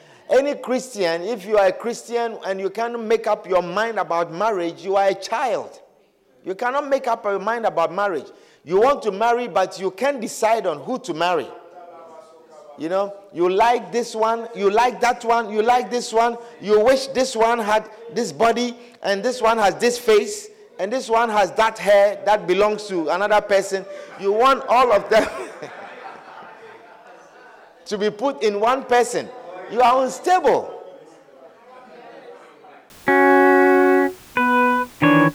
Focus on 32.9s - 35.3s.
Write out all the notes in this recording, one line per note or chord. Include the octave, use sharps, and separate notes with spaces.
C#4 F#4
B3 B4
D#3 E3 D4 C#5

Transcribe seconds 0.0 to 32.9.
Any Christian, if you are a Christian and you can't make up your mind about marriage, you are a child. You cannot make up your mind about marriage. You want to marry, but you can't decide on who to marry. You know, you like this one, you like that one, you like this one, you wish this one had this body, and this one has this face, and this one has that hair that belongs to another person. You want all of them to be put in one person. You are unstable.